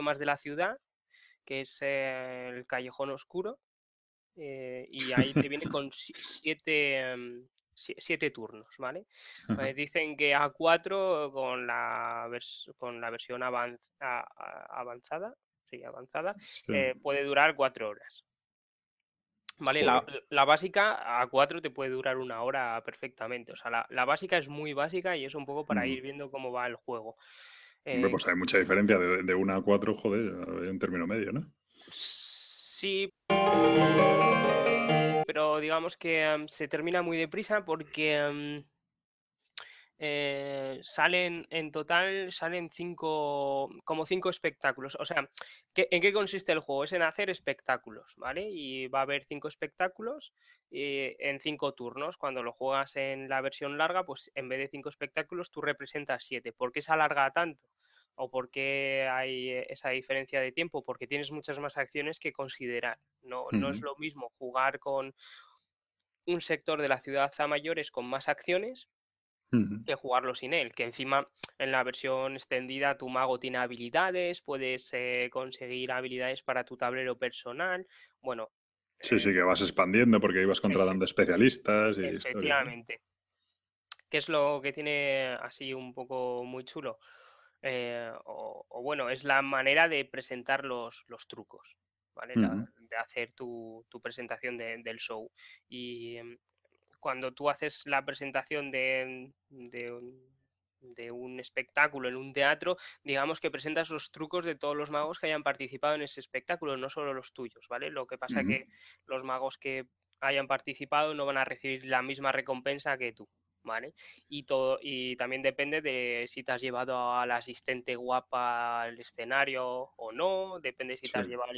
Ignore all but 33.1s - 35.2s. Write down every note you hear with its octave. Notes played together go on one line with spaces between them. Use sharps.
G3 F4
G#4
C2
A#4
D#3
C5
G3 C#5
A#3
C5
C#3
D#5
A#3 D#5
D#3 F5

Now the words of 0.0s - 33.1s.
más de la ciudad, que es eh, el callejón oscuro. y ahí te viene con siete, mm, siete turnos, ¿vale? dicen que A4 con la, con la versión avanzada sí, avanzada, eh, puede durar cuatro horas. Vale, la, básica a 4 te puede durar una hora perfectamente. O sea, la, básica es muy básica y es un poco para mm. ir viendo cómo va el juego. pues hay mucha diferencia de, de una a 4, joder, en término medio, ¿no? Sí,